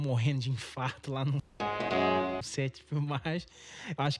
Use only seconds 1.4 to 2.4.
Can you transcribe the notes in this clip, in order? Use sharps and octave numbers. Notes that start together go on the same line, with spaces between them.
G#2 G#3
E2
F#2 G#3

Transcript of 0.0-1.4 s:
morrendo de infarto lá num